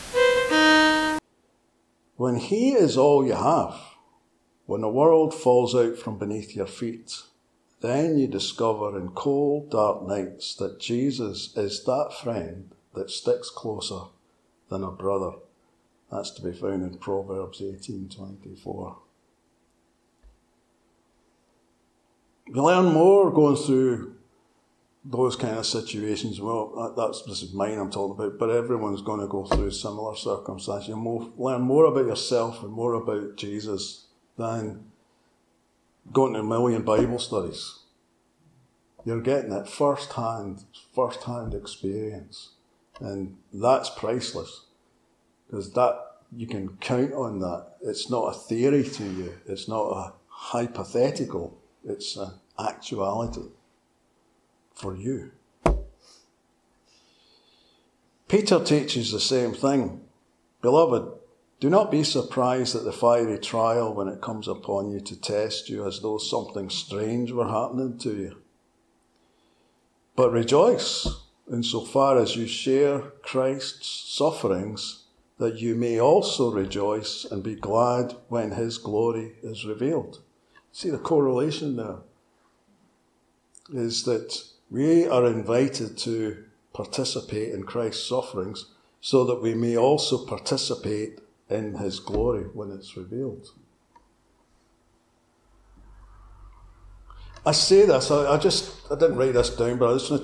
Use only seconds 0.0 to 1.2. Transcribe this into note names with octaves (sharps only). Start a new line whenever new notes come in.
B4 C5
D#4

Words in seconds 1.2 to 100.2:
When He is all you have, when the world falls out from beneath your feet, then you discover in cold, dark nights that Jesus is that friend that sticks closer than a brother. That's to be found in Proverbs 18:24. We learn more going through those kind of situations. Well, that's this is mine I'm talking about, but everyone's going to go through similar circumstances. You more, learn more about yourself and more about Jesus than going to a million Bible studies. You're getting that first hand, first hand experience, and that's priceless because that you can count on that. It's not a theory to you. It's not a hypothetical it's an actuality for you. Peter teaches the same thing. Beloved, do not be surprised at the fiery trial when it comes upon you to test you as though something strange were happening to you. But rejoice insofar as you share Christ's sufferings, that you may also rejoice and be glad when his glory is revealed. See the correlation there is that we are invited to participate in Christ's sufferings so that we may also participate in his glory when it's revealed. I say this, I, I just, I didn't write this down, but I just want